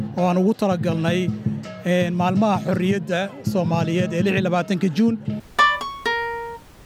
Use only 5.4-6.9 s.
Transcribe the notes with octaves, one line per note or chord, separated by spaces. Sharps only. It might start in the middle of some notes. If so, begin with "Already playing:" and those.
D5 B5 C#6 D6
C#6
A#4